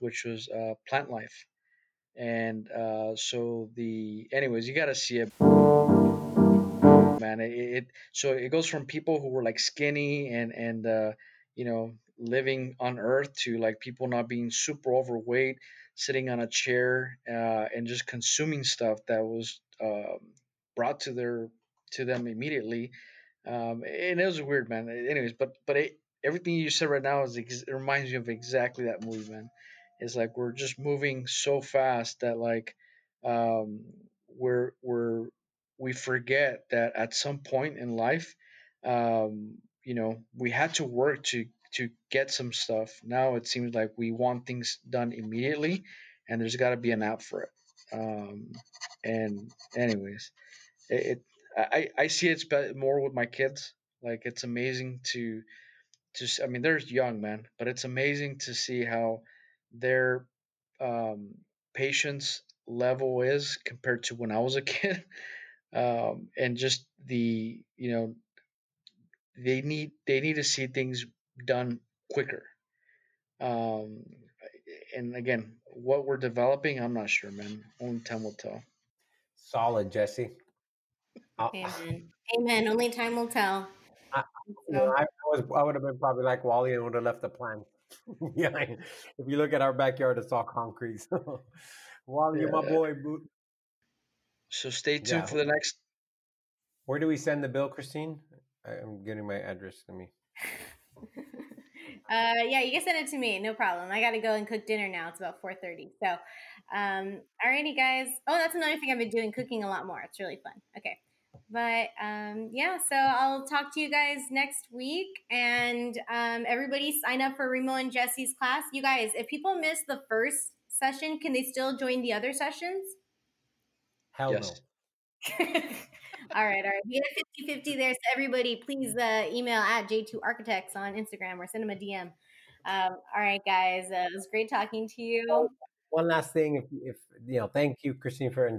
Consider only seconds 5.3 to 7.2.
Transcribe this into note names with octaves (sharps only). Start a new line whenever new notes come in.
G2 D3 E3 G3 A#3
G2 E3 G3 A#3
G2 E3 G3 A#3
G2 D3 E3 G3 A#3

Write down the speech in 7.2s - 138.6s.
man. It, it, so it goes from people who were like skinny and and uh, you know living on Earth to like people not being super overweight, sitting on a chair uh, and just consuming stuff that was um, brought to their to them immediately. Um, and it was weird, man. Anyways, but but it, everything you said right now is it reminds me of exactly that movie, man. It's like we're just moving so fast that like um, we're we're we forget that at some point in life, um, you know, we had to work to to get some stuff. Now it seems like we want things done immediately, and there's got to be an app for it. Um, and anyways, it, it I I see it more with my kids. Like it's amazing to just I mean they're young man, but it's amazing to see how their um, patience level is compared to when I was a kid, um, and just the you know they need they need to see things done quicker. Um, and again, what we're developing, I'm not sure, man. Only time will tell. Solid, Jesse. Amen. Amen. Only time will tell. I, you I, was I would have been probably like WALL-E and would have left the plan. yeah, if you look at our backyard, it's all concrete. So, WALL-E, yeah, my boy. Boot. So stay tuned yeah. for the next. Where do we send the bill, Christine? I'm getting my address to me. Uh, yeah, you can send it to me. No problem. I got to go and cook dinner now. It's about 4.30. So, um, alrighty, guys. Oh, that's another thing I've been doing, cooking a lot more. It's really fun. Okay. But um, yeah, so I'll talk to you guys next week. And um, everybody sign up for Remo and Jesse's class. You guys, if people miss the first session, can they still join the other sessions? Hell yes. no. all right, all right. We have 50 50 there. So everybody, please uh, email at J2 Architects on Instagram or send them a DM. Um, all right, guys. Uh, it was great talking to you one last thing if, if you know thank you christine for and